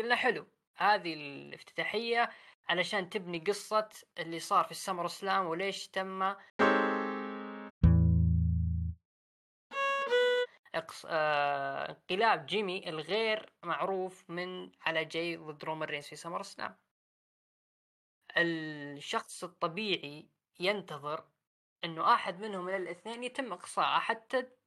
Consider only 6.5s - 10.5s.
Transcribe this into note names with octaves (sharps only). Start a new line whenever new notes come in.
G#3 C4 D#4 G4 A4 C#5
E2 A2 E3
C#5
B4